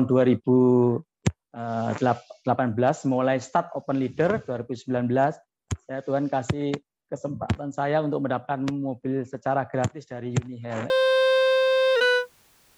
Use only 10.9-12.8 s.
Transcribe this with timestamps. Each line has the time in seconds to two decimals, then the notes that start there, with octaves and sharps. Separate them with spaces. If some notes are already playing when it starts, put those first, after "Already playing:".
Already playing: C5
11.96 A#4
12.01 B4